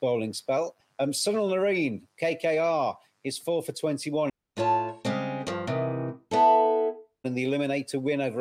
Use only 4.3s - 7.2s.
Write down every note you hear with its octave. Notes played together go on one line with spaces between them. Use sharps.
A2 F4 C#5 A5
C#3 G3 G#3 C4
G2 F3
G#2 C3 D#3 E3
B3 E4 A4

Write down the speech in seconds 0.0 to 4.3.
bowling spell. Um, Sunil Narine, KKR, is four for 21